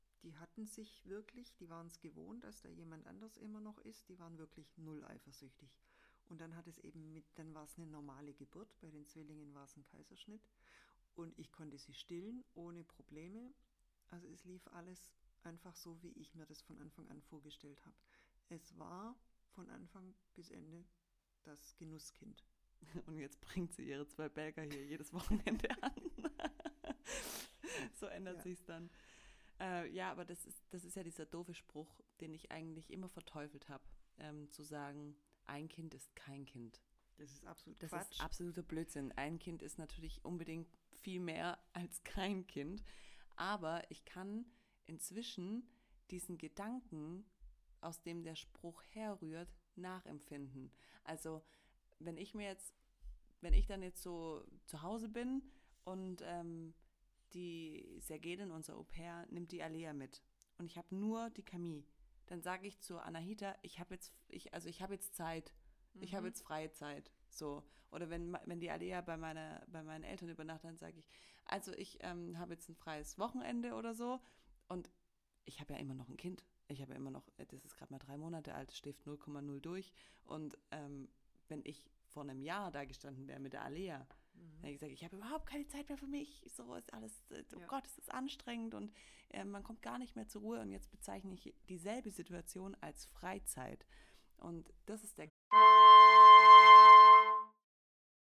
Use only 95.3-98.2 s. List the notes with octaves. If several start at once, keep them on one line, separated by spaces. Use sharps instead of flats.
A3 C6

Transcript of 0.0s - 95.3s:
Die hatten sich wirklich, die waren es gewohnt, dass da jemand anders immer noch ist, die waren wirklich null eifersüchtig. Und dann hat es eben mit, dann war es eine normale Geburt, bei den Zwillingen war es ein Kaiserschnitt und ich konnte sie stillen ohne Probleme. Also es lief alles einfach so, wie ich mir das von Anfang an vorgestellt habe. Es war von Anfang bis Ende das Genusskind. Und jetzt bringt sie ihre zwei Belger hier jedes Wochenende an. so ändert ja. sich es dann. Äh, ja, aber das ist, das ist ja dieser doofe Spruch, den ich eigentlich immer verteufelt habe, ähm, zu sagen, ein Kind ist kein Kind. Das ist absolut Das Quatsch. ist absoluter Blödsinn. Ein Kind ist natürlich unbedingt viel mehr als kein Kind. Aber ich kann inzwischen diesen Gedanken, aus dem der Spruch herrührt, nachempfinden. Also wenn ich mir jetzt, wenn ich dann jetzt so zu Hause bin und ähm, die Sergelin, unser Au pair, nimmt die Alea mit und ich habe nur die Camille, dann sage ich zu Anahita, ich habe jetzt, ich, also ich habe jetzt Zeit ich habe mhm. jetzt freie Zeit. So. Oder wenn, wenn die Alea bei, meiner, bei meinen Eltern übernachtet, dann sage ich, also ich ähm, habe jetzt ein freies Wochenende oder so und ich habe ja immer noch ein Kind. Ich habe ja immer noch, das ist gerade mal drei Monate alt, schläft 0,0 durch. Und ähm, wenn ich vor einem Jahr da gestanden wäre mit der Alea, mhm. dann hätte ich gesagt, ich habe überhaupt keine Zeit mehr für mich. So ist alles, äh, oh ja. Gott, es ist anstrengend und äh, man kommt gar nicht mehr zur Ruhe. Und jetzt bezeichne ich dieselbe Situation als Freizeit. Und das ist der mhm.